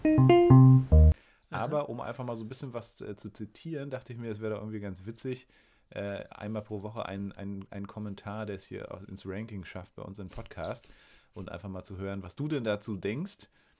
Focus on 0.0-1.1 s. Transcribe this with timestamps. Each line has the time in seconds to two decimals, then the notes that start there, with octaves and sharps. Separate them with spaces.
0.05 D#4
0.18 C3
0.29 F4
0.50 C3
0.92 D#2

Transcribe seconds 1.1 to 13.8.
Aber um einfach mal so ein bisschen was äh, zu zitieren, dachte ich mir, es wäre da irgendwie ganz witzig, äh, einmal pro Woche ein, ein, ein Kommentar, der es hier ins Ranking schafft bei uns im Podcast und einfach mal zu hören, was du denn dazu denkst.